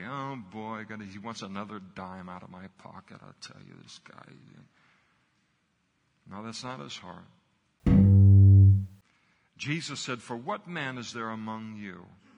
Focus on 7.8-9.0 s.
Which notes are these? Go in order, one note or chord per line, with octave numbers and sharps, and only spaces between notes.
G2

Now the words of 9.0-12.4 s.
Jesus said, For what man is there among you?